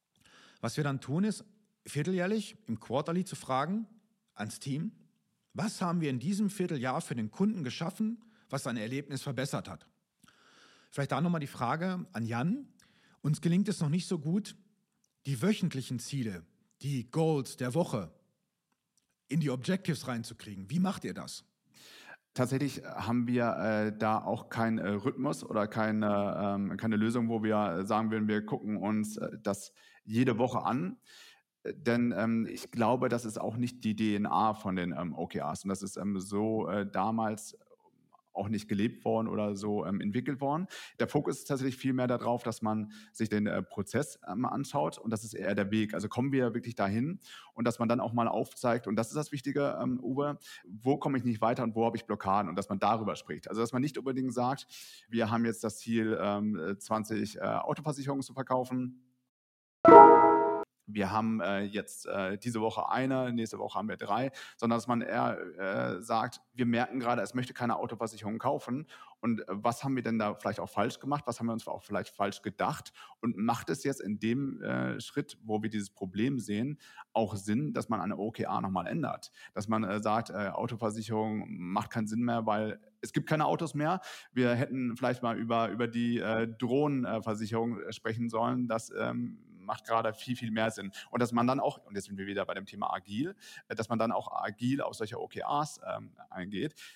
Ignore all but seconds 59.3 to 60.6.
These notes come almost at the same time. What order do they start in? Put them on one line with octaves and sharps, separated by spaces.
E5 E4 A#4 G#4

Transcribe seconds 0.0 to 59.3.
Was wir dann tun, ist vierteljährlich im Quarterly zu fragen ans Team, was haben wir in diesem Vierteljahr für den Kunden geschaffen, was sein Erlebnis verbessert hat. Vielleicht da nochmal die Frage an Jan. Uns gelingt es noch nicht so gut, die wöchentlichen Ziele, die Goals der Woche in die Objectives reinzukriegen. Wie macht ihr das? Tatsächlich haben wir äh, da auch keinen äh, Rhythmus oder keine, ähm, keine Lösung, wo wir sagen würden, wir gucken uns äh, das jede Woche an. Denn ähm, ich glaube, das ist auch nicht die DNA von den ähm, OKRs. Und das ist ähm, so äh, damals auch nicht gelebt worden oder so ähm, entwickelt worden. Der Fokus ist tatsächlich viel mehr darauf, dass man sich den äh, Prozess ähm, anschaut und das ist eher der Weg. Also kommen wir wirklich dahin und dass man dann auch mal aufzeigt, und das ist das Wichtige, ähm, Uwe, wo komme ich nicht weiter und wo habe ich Blockaden und dass man darüber spricht. Also dass man nicht unbedingt sagt, wir haben jetzt das Ziel, ähm, 20 äh, Autoversicherungen zu verkaufen